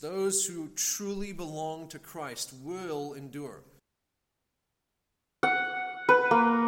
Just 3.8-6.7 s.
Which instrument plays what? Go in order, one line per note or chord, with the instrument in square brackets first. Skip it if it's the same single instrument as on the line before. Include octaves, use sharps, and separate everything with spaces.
[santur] F#5
B4
A#3